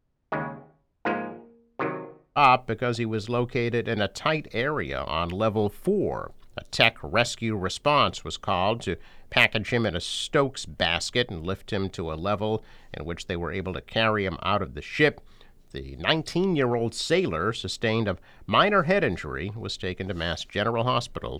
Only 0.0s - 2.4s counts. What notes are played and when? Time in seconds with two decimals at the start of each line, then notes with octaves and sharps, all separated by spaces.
0.32 D#2 C#3 G#3
1.05 G#2 F3 G#3 A#3
1.79 C3 D#3 F#3